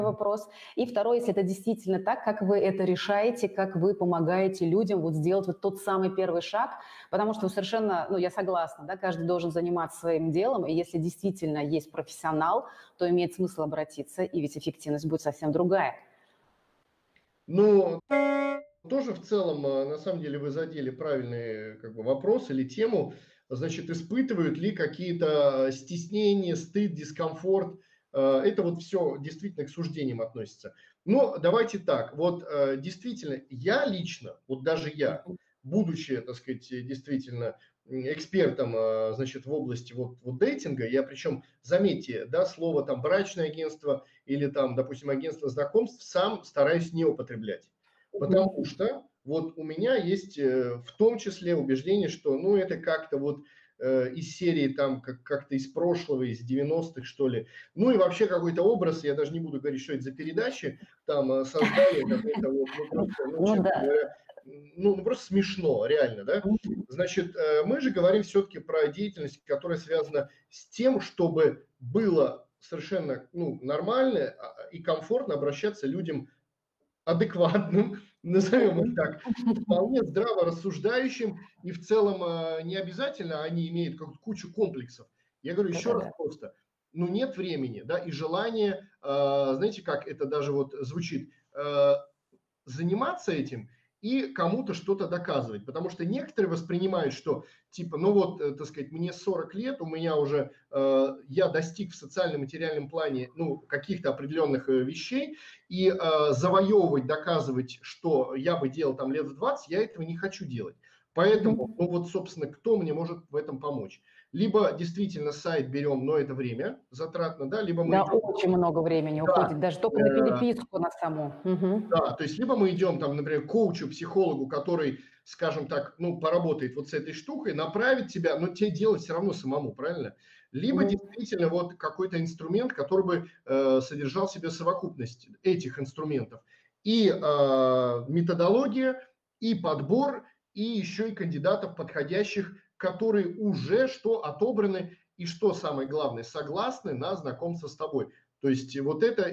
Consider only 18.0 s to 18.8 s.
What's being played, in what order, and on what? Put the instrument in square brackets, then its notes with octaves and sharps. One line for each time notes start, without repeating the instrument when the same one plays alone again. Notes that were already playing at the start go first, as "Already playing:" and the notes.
[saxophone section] C#4 [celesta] D5 C7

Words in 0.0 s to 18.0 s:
вопрос. И второй, если это действительно так, как вы это решаете, как вы помогаете людям вот сделать вот тот самый первый шаг? Потому что совершенно, ну я согласна, да, каждый должен заниматься своим делом, и если действительно есть профессионал, то имеет смысл обратиться, и ведь эффективность будет совсем другая. Но